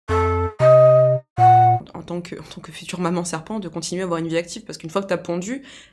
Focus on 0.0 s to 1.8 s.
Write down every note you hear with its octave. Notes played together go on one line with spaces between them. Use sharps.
F2 A4
C3 D#5
A#2 F#5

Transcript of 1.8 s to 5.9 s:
en, tant, que, en tant que future maman serpent, de continuer à avoir une vie active. Parce qu'une fois que tu as pondu,